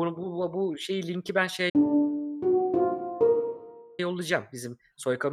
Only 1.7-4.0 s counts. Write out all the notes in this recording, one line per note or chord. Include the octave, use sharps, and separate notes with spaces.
D4
F#4
F4
A#4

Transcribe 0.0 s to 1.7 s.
Bunu bu, bu, bu şeyi linki ben şeye